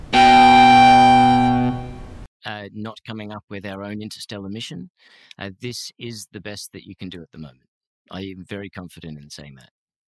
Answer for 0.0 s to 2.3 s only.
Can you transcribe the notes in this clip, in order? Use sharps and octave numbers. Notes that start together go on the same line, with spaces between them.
B2 G5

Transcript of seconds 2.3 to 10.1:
uh, not coming up with our own interstellar mission, uh, this is the best that you can do at the moment. I am very confident in saying that.